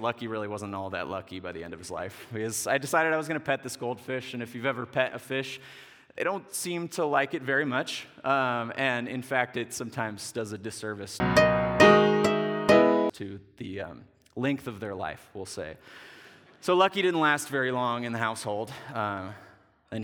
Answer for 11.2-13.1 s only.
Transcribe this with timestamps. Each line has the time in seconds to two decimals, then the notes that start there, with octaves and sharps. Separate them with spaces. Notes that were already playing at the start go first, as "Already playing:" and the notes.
Already playing: C#2 B2 F#3
11.36 D#5
11.80 D#3 G#3 D#4 F#4 D#5
12.24 E5
12.69 G#3 B3 E4 D#5